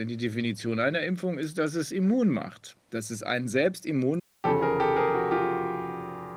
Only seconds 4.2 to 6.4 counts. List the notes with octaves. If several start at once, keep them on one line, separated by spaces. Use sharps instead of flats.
F1 E2 C#3 F3 G4 A4
G#4 A#4
G4 A4
G#4 A#4
F#4
F4 G4